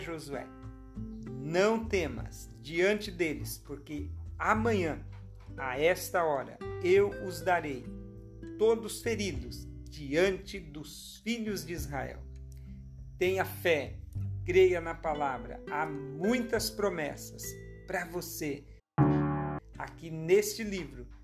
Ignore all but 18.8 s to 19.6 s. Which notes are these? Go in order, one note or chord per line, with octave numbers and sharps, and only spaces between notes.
D2 D3 F#3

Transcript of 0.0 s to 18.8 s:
Josué: Não temas diante deles, porque Amanhã, a esta hora, eu os darei, todos feridos, diante dos filhos de Israel. Tenha fé, creia na palavra. Há muitas promessas para você